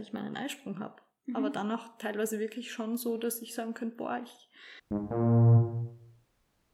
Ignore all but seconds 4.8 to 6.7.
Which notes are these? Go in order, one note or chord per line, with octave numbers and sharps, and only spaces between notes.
G#2
A#2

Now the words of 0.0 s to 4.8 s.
ich meinen Eisprung habe. Aber dann auch teilweise wirklich schon so, dass ich sagen könnte, boah, ich